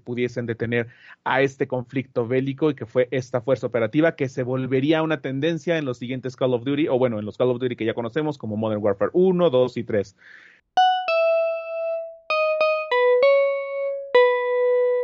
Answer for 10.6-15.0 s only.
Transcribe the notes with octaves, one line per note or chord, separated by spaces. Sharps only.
F#5
E5
D#5
D#5
B4
C#5
B4